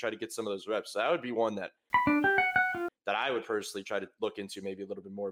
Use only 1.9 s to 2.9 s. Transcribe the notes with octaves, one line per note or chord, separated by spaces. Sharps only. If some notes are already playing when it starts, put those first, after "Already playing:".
B5
D4
G4
F#5
F#5
F4